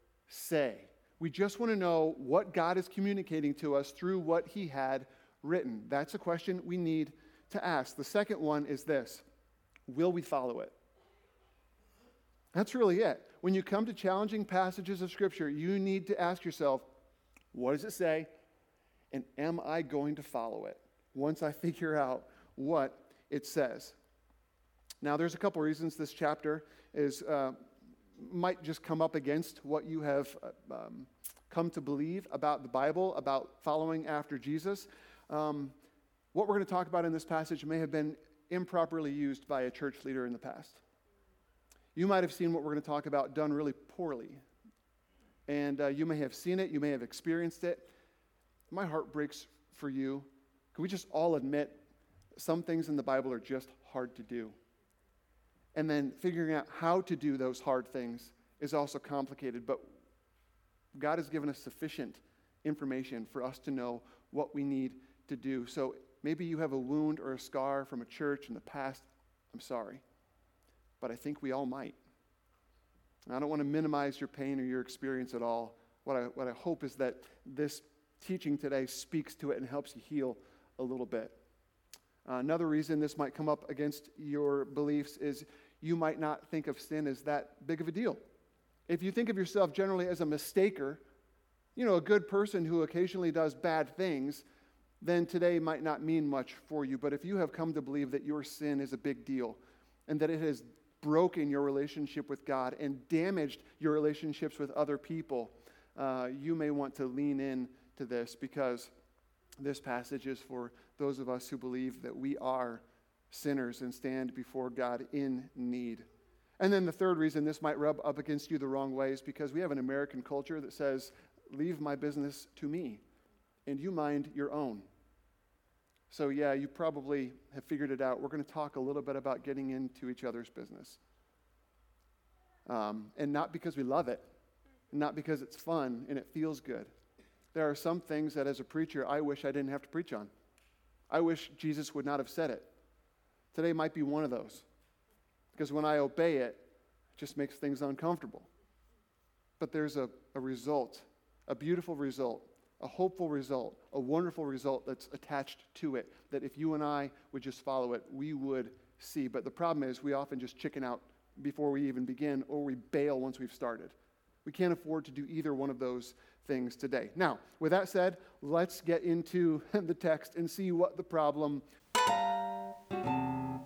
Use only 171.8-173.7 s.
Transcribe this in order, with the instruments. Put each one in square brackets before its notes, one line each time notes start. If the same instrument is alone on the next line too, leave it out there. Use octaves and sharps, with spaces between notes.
[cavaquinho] B4 A5
[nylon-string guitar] G3 F5 [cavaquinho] A#5
[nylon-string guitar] G3 F#4
E2 C3 A5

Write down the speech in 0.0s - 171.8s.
say? We just want to know what God is communicating to us through what He had written? That's a question we need to ask. The second one is this Will we follow it? That's really it. When you come to challenging passages of Scripture, you need to ask yourself, what does it say? And am I going to follow it once I figure out what it says? Now, there's a couple reasons this chapter is, uh, might just come up against what you have uh, um, come to believe about the Bible, about following after Jesus. Um, what we're going to talk about in this passage may have been improperly used by a church leader in the past. You might have seen what we're going to talk about done really poorly. And uh, you may have seen it, you may have experienced it. My heart breaks for you. Can we just all admit some things in the Bible are just hard to do? And then figuring out how to do those hard things is also complicated. But God has given us sufficient information for us to know what we need to do. So maybe you have a wound or a scar from a church in the past. I'm sorry. But I think we all might. And I don't want to minimize your pain or your experience at all. What I, what I hope is that this teaching today speaks to it and helps you heal a little bit. Uh, another reason this might come up against your beliefs is you might not think of sin as that big of a deal. If you think of yourself generally as a mistaker, you know, a good person who occasionally does bad things, then today might not mean much for you. But if you have come to believe that your sin is a big deal and that it has broken your relationship with God and damaged your relationships with other people, uh, you may want to lean in to this because this passage is for those of us who believe that we are sinners and stand before God in need. And then the third reason this might rub up against you the wrong way is because we have an American culture that says, Leave my business to me and you mind your own. So, yeah, you probably have figured it out. We're going to talk a little bit about getting into each other's business. Um, and not because we love it, not because it's fun and it feels good. There are some things that, as a preacher, I wish I didn't have to preach on. I wish Jesus would not have said it. Today might be one of those. Because when I obey it, it just makes things uncomfortable. But there's a, a result, a beautiful result a hopeful result, a wonderful result that's attached to it, that if you and I would just follow it, we would see. But the problem is, we often just chicken out before we even begin, or we bail once we've started. We can't afford to do either one of those things today. Now, with that said, let's get into the text and see what the problem